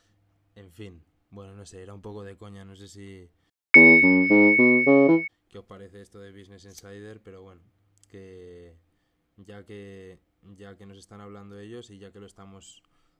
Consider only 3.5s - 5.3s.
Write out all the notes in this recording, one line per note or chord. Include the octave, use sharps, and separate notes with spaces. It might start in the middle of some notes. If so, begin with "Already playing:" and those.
E2 C#7
F#2
G#2
B2
C#3
E3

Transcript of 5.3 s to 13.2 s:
qué os parece esto de Business Insider, pero bueno, que ya que ya que nos están hablando ellos y ya que lo estamos